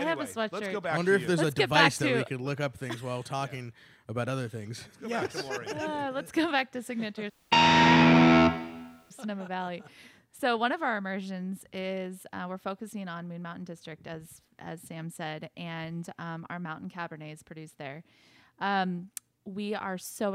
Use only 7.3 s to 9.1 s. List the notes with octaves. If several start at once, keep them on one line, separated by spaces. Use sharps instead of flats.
E2 A#5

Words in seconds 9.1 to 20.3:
Sonoma Valley. So one of our immersions is uh, we're focusing on Moon Mountain District, as as Sam said, and um, our mountain cabernet is produced there. Um, we are so